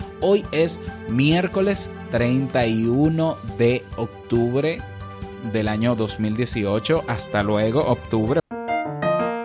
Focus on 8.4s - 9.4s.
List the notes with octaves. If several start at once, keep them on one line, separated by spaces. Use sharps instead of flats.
A#3
D#4 F5
D3
F3 D#5
A#3